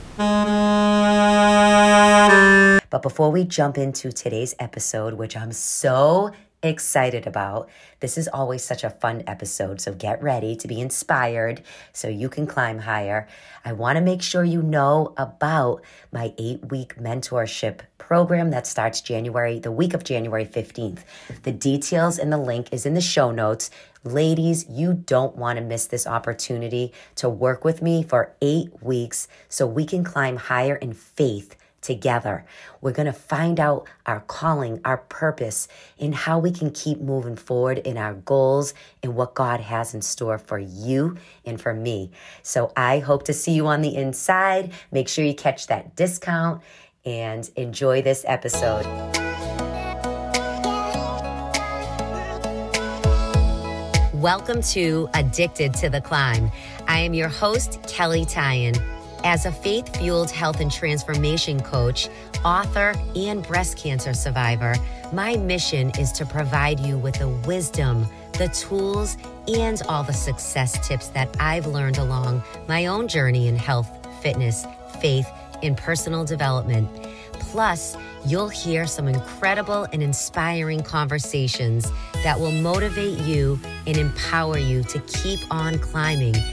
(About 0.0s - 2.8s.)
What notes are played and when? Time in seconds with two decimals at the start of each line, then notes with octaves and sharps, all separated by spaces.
0.19 G#3
0.44 G#3
2.28 G3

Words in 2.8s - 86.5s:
But before we jump into today's episode, which I'm so excited about. This is always such a fun episode, so get ready to be inspired so you can climb higher. I want to make sure you know about my eight week mentorship program that starts January, the week of January 15th. The details and the link is in the show notes. Ladies, you don't want to miss this opportunity to work with me for eight weeks so we can climb higher in faith together. We're going to find out our calling, our purpose, and how we can keep moving forward in our goals and what God has in store for you and for me. So I hope to see you on the inside. Make sure you catch that discount and enjoy this episode. Welcome to Addicted to the Climb. I am your host, Kelley Tyan. As a faith fueled health and transformation coach, author, and breast cancer survivor, my mission is to provide you with the wisdom, the tools, and all the success tips that I've learned along my own journey in health, fitness, faith, and personal development. Plus, you'll hear some incredible and inspiring conversations that will motivate you and empower you to keep on climbing